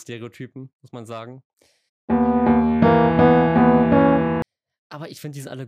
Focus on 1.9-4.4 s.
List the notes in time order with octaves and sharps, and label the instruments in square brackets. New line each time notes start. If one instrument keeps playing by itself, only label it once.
[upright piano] D#2 [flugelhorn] B3
[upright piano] D#2
[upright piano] E3 [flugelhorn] A#3
[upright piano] E3 [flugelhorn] B3
[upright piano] D#2 [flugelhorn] B3
[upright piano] E3 [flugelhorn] C#4